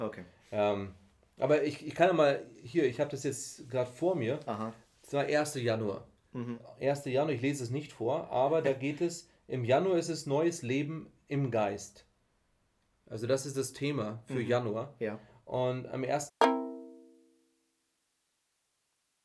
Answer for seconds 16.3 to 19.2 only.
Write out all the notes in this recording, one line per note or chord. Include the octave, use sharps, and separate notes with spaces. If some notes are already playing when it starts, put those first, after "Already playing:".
C4 E4 A#4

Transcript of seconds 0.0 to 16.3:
Okay. Ähm, aber ich, ich kann ja mal, hier, ich habe das jetzt gerade vor mir. Aha. Das war 1. Januar. 1. Januar, ich lese es nicht vor, aber da geht es, im Januar ist es neues Leben im Geist. Also das ist das Thema für Januar. Ja. Und am 1.